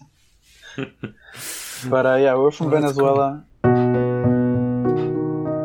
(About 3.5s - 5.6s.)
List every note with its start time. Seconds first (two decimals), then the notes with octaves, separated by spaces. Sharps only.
3.64 B2 F#4
3.94 B3
4.24 B2
4.54 B2
4.84 D#3 F#4
5.15 D#3
5.45 D#4